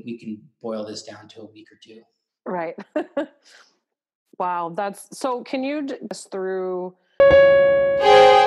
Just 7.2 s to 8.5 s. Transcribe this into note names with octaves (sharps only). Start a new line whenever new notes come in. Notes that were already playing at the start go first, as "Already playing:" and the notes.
Already playing: C#5
C#5
G#4 C5 G5